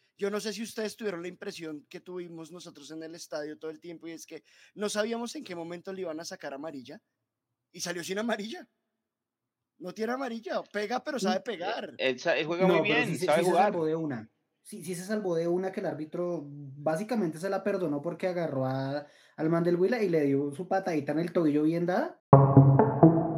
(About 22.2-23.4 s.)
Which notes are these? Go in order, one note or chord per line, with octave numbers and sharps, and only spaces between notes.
C#3
C#3
A3
E3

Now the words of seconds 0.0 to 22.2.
yo no sé si ustedes tuvieron la impresión que tuvimos nosotros en el estadio todo el tiempo y es que no sabíamos en qué momento le iban a sacar amarilla y salió sin amarilla. No tiene amarilla, pega pero sabe pegar. Él, juega muy bien, sabe jugar. Se salvó de una. Sí, sí se salvó de una que el árbitro básicamente se la perdonó porque agarró a, al man del Huila y le dio su patadita en el tobillo bien dada